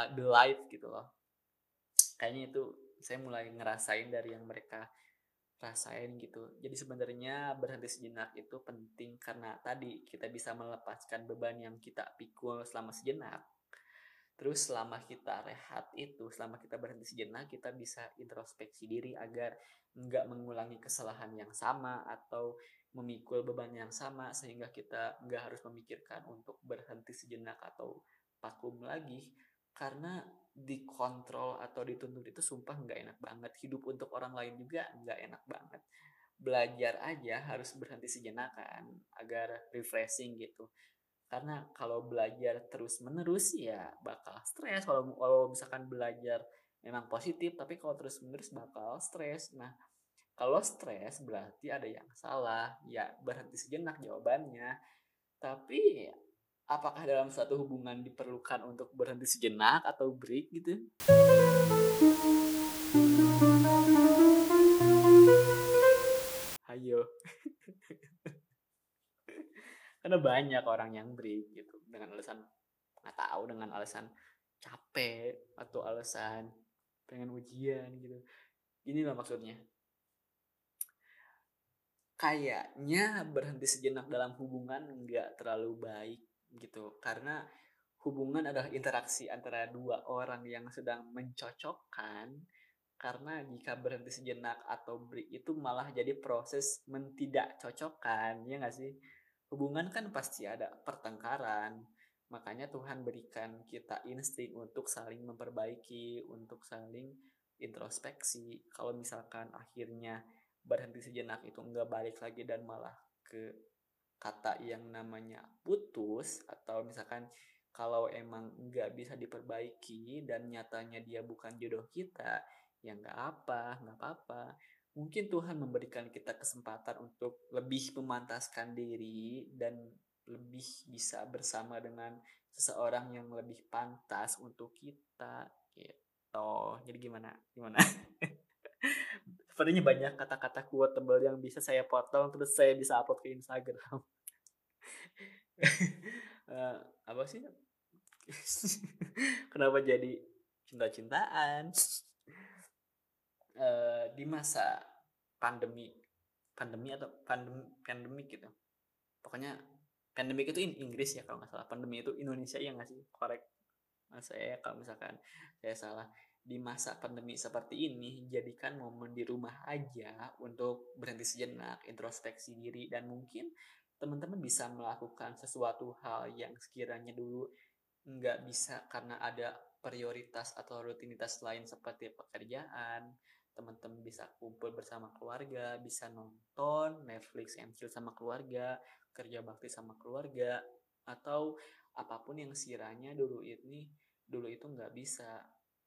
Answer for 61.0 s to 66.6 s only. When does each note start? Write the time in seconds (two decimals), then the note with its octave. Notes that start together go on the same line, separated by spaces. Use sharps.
61.08 A2 E3 C#5
61.29 C5
61.39 B4
61.70 A4
62.01 D#4
62.94 B2 D4
63.18 D#4
63.41 D4
63.64 D#4
63.87 D#4
63.95 D4
64.03 D#4
64.18 E4
64.50 F4
64.80 B2 F4
65.04 F4
65.27 B4
65.50 B4
65.74 B4
65.82 C5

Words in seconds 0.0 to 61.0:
the life gitu loh. Kayaknya itu saya mulai ngerasain dari yang mereka rasain gitu. Jadi sebenarnya berhenti sejenak itu penting karena tadi kita bisa melepaskan beban yang kita pikul selama sejenak. Terus selama kita rehat itu selama kita berhenti sejenak kita bisa introspeksi diri agar nggak mengulangi kesalahan yang sama atau memikul beban yang sama sehingga kita nggak harus memikirkan untuk berhenti sejenak atau vakum lagi. Karena dikontrol atau dituntut itu sumpah nggak enak banget. Hidup untuk orang lain juga nggak enak banget. Belajar aja harus berhenti sejenak kan agar refreshing gitu. Karena kalau belajar terus menerus ya bakal stres. Kalau kalau misalkan belajar memang positif tapi kalau terus menerus bakal stres. Nah kalau stres berarti ada yang salah ya berhenti sejenak jawabannya. Tapi apakah dalam suatu hubungan diperlukan untuk berhenti sejenak atau break gitu?